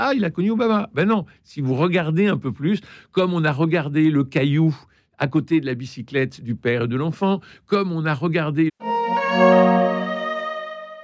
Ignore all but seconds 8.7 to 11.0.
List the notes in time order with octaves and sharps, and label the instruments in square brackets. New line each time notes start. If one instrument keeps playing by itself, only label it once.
[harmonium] F3 A3 [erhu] A#4
[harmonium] F#3 A#3
[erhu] C#5
[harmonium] F#3 A#3
[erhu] D#5